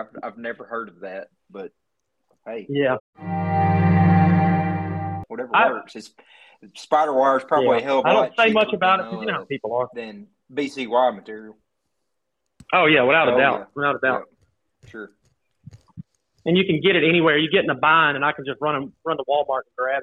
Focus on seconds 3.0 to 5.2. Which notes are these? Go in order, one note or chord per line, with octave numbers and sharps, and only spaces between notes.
G2 D#3 F3 G4